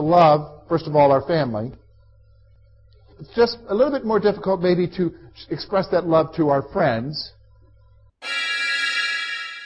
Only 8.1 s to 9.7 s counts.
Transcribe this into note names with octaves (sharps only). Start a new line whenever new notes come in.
E6 F6 G#6 A#6 B6 D7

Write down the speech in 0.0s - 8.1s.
love, first of all, our family. It's just a little bit more difficult maybe to express that love to our friends.